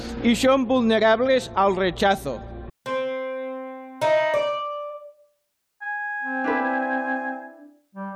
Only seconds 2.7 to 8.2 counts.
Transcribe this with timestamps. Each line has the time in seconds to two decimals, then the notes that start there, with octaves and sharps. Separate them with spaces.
2.86 C4
4.01 D#4 E4
4.34 D5
5.82 G#5
6.21 C4
6.44 D4 E4 B4
7.95 G3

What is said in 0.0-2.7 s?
Y son vulnerables al rechazo.